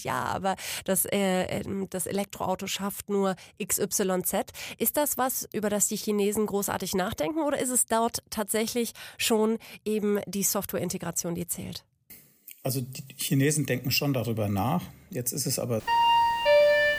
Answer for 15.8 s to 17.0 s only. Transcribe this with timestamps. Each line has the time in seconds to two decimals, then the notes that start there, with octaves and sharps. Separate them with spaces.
15.88 A#5
16.45 D5